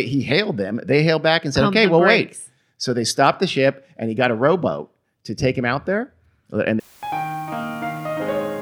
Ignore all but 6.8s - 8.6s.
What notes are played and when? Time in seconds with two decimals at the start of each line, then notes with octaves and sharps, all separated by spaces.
7.03 G#5
7.12 D#3 G5
7.48 A#3 D#4
7.82 D#3 F5
8.05 D#5
8.17 G#3 C4 D#4
8.28 C#5